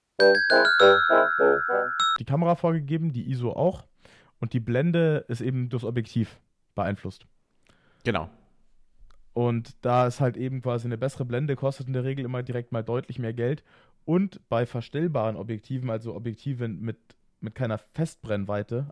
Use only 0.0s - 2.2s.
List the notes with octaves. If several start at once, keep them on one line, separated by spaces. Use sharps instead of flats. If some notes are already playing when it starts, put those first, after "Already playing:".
G2 G6
G#6
D#3 G#3 C4 E4 F#6
F6
G2 E6
D#3 G#3 C4 E4
C#2
B2 G3 B3
E6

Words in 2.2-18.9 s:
die Kamera vorgegeben, die ISO auch. Und die Blende ist eben durchs Objektiv beeinflusst. Genau. Und da ist halt eben quasi eine bessere Blende, kostet in der Regel immer direkt mal deutlich mehr Geld. Und bei verstellbaren Objektiven, also Objektiven mit, mit keiner Festbrennweite,